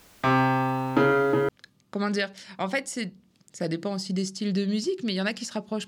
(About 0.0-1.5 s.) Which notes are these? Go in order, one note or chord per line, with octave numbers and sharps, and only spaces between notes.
C3
C#3
C#3